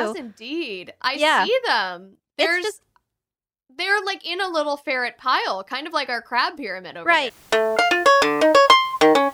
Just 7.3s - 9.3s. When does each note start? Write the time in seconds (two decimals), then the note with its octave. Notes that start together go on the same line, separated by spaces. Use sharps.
7.52 A3
7.79 F5
7.91 F4
8.06 C#5
8.22 D3
8.41 D#4
8.55 C#5
8.70 C6
9.01 D#3
9.15 C#4